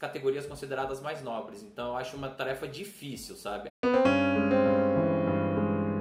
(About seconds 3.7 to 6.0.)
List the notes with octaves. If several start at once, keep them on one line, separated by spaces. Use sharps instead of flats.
B3
C4
G2 C#4
G#3
C4
G2
E3
G2
G#3